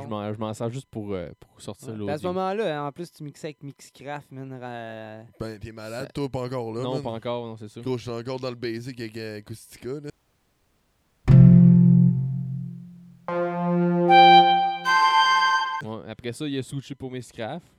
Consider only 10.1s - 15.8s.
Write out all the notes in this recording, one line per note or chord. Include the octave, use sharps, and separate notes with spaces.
C3 F3
F3
G5
A5 C6 G6